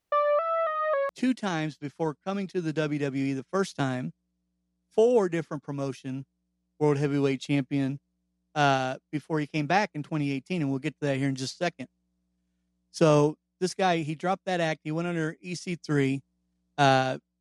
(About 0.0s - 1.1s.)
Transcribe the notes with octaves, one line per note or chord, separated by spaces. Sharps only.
D5
E5
D#5
C#5